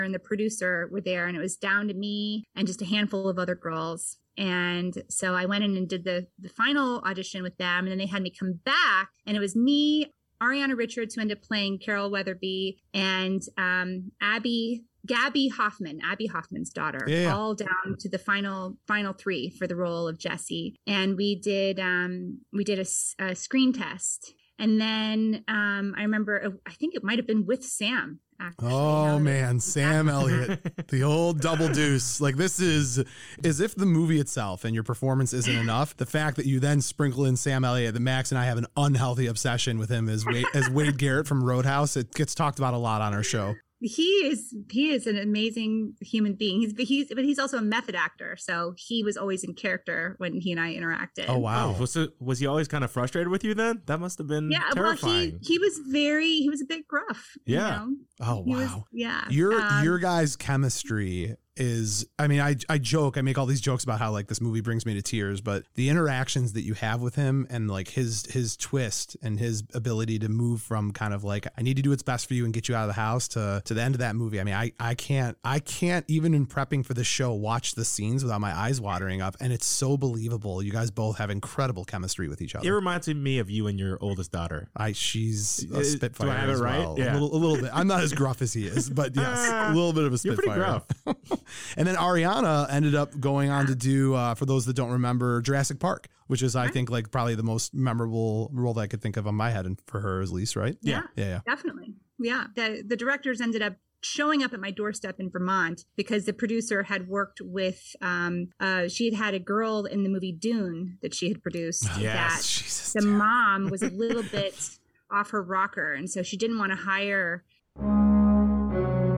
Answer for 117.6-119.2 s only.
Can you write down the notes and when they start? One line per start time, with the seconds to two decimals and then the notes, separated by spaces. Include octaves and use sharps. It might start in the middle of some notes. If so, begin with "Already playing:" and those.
117.78 C#2 G#3
118.66 C3 F#3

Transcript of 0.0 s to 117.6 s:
and the producer were there and it was down to me and just a handful of other girls. And so I went in and did the, the final audition with them. And then they had me come back and it was me, Ariana Richards, who ended up playing Carol Weatherby, and um, Abby Gabby Hoffman, Abby Hoffman's daughter, Yeah, all down to the final final three for the role of Jesse. And we did um, we did a screen test, and then um, I remember uh, I think it might have been with Sam. Actually, Oh man, Sam Elliott, the old double deuce. Like this is as if the movie itself and your performance isn't enough. The fact that you then sprinkle in Sam Elliott, that Max and I have an unhealthy obsession with him as Wade, as Wade Garrett from Roadhouse. It gets talked about a lot on our show. He is he is an amazing human being. He's but he's but he's also a method actor, so he was always in character when he and I interacted. Oh wow. Oh, was, it, was he always kind of frustrated with you then? That must have been Yeah, terrifying. well, he he was very he was a bit gruff. you Yeah. know? Oh He was- wow. yeah. Your Um, your guys' chemistry is I mean I I joke I make all these jokes about how like this movie brings me to tears but the interactions that you have with him and like his his twist and his ability to move from kind of like I need to do what's best for you and get you out of the house to to the end of that movie I mean I I can't I can't even in prepping for this show watch the scenes without my eyes watering up and it's so believable you guys both have incredible chemistry with each other It reminds me of you and your oldest daughter. I she's Uh, a do spitfire I have it right? well. A little, a little bit. I'm not as gruff as he is, but yes, a little bit of a You're pretty spitfire. and then Ariana ended up going on to do, uh, for those that don't remember, Jurassic Park, which is I think like probably the most memorable role that I could think of on my head, and for her at least, right? yeah, Yeah, yeah. definitely. Yeah. The the directors ended up showing up at my doorstep in Vermont because the producer had worked with um uh she had had a girl in the movie Dune that she had produced that Jesus. the mom was a little bit off her rocker and so she didn't want to hire